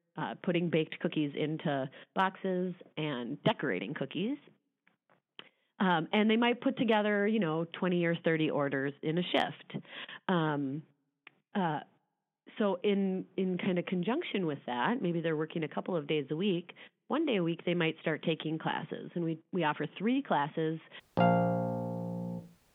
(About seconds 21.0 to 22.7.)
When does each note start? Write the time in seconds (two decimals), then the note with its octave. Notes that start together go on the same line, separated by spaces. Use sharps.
21.17 A#1 F5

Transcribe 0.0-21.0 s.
uh, putting baked cookies into boxes, and decorating cookies. Um, and they might put together, you know, 20 or 30 orders in a shift. Um, uh, so in in kind of conjunction with that, maybe they're working a couple of days a week. One day a week, they might start taking classes, and we we offer three classes